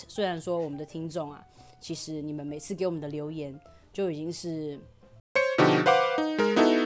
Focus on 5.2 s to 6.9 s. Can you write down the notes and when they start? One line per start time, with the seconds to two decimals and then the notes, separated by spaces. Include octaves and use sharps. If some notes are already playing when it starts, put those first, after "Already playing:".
5.35 C5 C#5 C#7
5.58 B2 D3 F3 D#4 F#4 G4
5.86 B4 C5 F5 F#5 D6
6.18 D#4
6.38 G#3 A#4
6.56 B3 D#4 E4 F#4 A4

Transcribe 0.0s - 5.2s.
虽然说我们的听众啊，其实你们每次给我们的留言就已经是